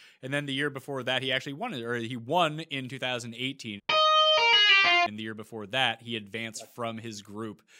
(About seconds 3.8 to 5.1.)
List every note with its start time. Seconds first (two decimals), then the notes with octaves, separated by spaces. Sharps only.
3.90 D#5
4.38 A#4
4.53 G#4
4.69 G4
4.85 F4